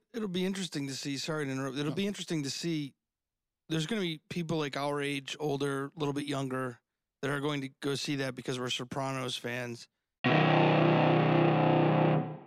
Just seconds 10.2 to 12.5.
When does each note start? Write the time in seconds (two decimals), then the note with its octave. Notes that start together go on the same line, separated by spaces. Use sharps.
10.26 B2 D#3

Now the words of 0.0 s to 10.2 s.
it'll be interesting to see. Sorry to interrupt. It'll be interesting to see. There's going to be people like our age, older, a little bit younger, that are going to go see that because we're Sopranos fans.